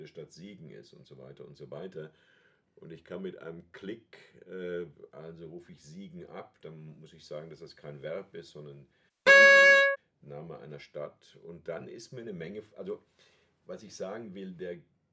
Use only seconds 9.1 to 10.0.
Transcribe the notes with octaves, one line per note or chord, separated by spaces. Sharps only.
C#5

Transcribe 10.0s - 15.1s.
Name einer Stadt. Und dann ist mir eine Menge, also was ich sagen will, der